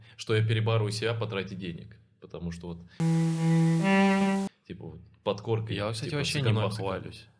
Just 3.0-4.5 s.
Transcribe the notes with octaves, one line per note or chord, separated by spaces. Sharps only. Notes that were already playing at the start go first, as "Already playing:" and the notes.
Already playing: E3
E3
G3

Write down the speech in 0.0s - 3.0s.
что я перебарываю себя потратить денег. Потому что вот,